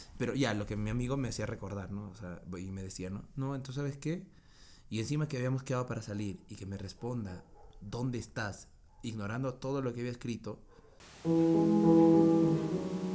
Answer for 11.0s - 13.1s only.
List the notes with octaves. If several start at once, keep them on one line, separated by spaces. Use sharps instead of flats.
E3
G#3
E3
G3
D#3
F#3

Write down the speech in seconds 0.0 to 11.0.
Pero ya, lo que mi amigo me hacía recordar, ¿no? O sea, y me decía, ¿no? No, entonces, ¿sabes qué? Y encima que habíamos quedado para salir y que me responda, ¿dónde estás? Ignorando todo lo que había escrito